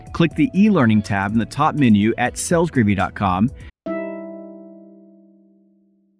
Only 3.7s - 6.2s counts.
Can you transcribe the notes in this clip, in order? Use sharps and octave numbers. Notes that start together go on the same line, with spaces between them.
G3 D#4 E4 E5